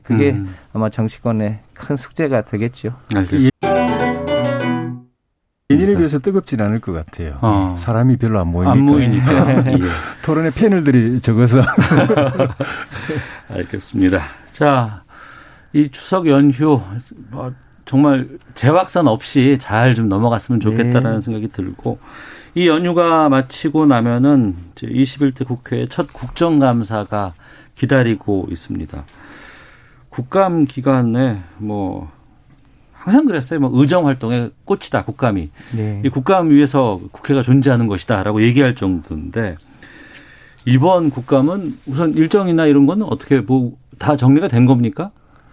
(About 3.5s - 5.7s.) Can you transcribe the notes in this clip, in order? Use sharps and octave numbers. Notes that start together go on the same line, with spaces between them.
E2 G3 G4
B3 B4
C#3 A3 A4
B3 B4
E2
D4 D5
B2
C#4 C#5
E3 B3 B4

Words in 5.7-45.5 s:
예년에 비해서 뜨겁진 않을 것 같아요. 어. 사람이 별로 안 모이니까. 안 모이니까. 예. 토론에 패널들이 적어서. 알겠습니다. 자, 이 추석 연휴 뭐 정말 재확산 없이 잘좀 넘어갔으면 좋겠다라는 네. 생각이 들고 이 연휴가 마치고 나면은 이제 21대 국회의 첫 국정감사가 기다리고 있습니다. 국감 기간에 뭐 항상 그랬어요. 뭐 의정 활동의 꽃이다 국감이. 네. 이 국감 위에서 국회가 존재하는 것이다라고 얘기할 정도인데 이번 국감은 우선 일정이나 이런 거는 어떻게 뭐다 정리가 된 겁니까?